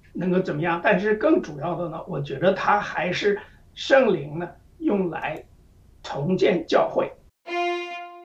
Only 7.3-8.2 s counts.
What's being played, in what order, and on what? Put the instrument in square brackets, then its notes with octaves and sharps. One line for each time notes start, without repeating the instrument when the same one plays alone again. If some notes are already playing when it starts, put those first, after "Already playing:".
[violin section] F4